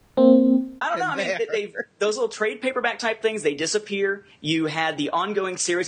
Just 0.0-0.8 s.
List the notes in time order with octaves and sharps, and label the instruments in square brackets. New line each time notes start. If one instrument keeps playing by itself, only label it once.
[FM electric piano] A#3 C4